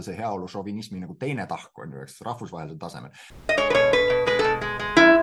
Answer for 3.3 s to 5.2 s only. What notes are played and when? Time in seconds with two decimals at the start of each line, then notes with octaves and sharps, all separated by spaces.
3.49 D#5
3.57 G#3 C#5
3.70 B4
3.74 B2 C#5
3.93 B2 B4
4.10 B2
4.26 G#3 B4
4.39 A4
4.44 B2
4.61 G#3
4.79 G#3
4.97 F#2 E4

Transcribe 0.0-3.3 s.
see heaolu šovinismi nagu teine tahk on ju, eks rahvusvahelisel tasemel.